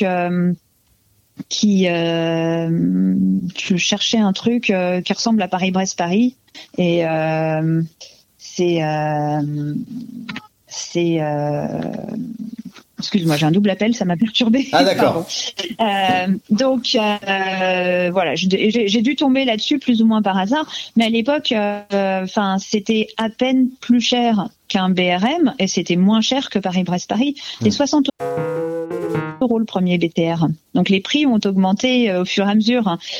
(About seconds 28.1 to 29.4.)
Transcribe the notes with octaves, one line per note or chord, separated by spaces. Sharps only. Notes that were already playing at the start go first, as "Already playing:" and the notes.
C#3 B4
D#3
E3
F3 A#4
E3 G#4
A4
D#3